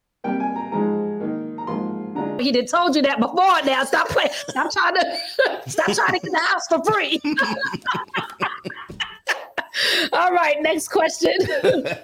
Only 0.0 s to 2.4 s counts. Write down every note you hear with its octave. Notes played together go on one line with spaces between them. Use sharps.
C3 G3 A#3 G5
G#5
A#5
G#2 F3 G#3 D#4 A#5
D#3 A#3 D#4
A#5
G#2 F3 A#3 F4 C6
D3 G#3 D4 F4 A#5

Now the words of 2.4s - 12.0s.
He didn't told you that before. Now stop playing. Stop trying to stop trying to get the house for free. All right, next question.